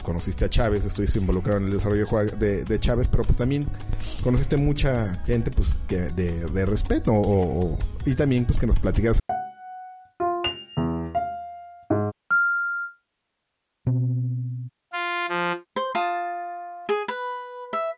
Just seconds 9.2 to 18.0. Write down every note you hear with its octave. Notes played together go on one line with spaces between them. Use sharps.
F#5
F4
F7
E2
F5
G#2
F6
B2 C4
F4
F3
C5
F4 A5 D#6
G#4
B4
E5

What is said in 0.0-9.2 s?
Conociste a Chávez, estuviste involucrado en el desarrollo de, de Chávez, pero pues también conociste mucha gente pues que de, de respeto o, y también pues que nos platicas